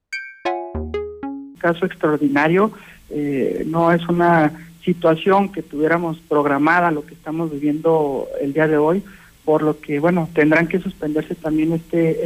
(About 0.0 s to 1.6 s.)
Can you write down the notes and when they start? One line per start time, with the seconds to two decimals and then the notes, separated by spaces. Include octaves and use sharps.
0.13 G6 C#7 D7
0.45 F4 C#5 E5 F#5 G#5
0.75 D#2
0.94 G#4
1.23 C#4